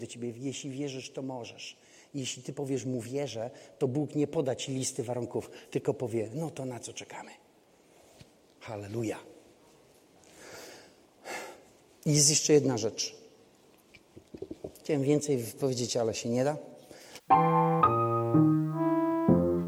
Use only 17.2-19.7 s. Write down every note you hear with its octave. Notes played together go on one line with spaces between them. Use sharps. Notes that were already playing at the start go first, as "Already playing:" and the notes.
E3 G5 A5 C6
A#2 D#6
D#3
E4
F2 C4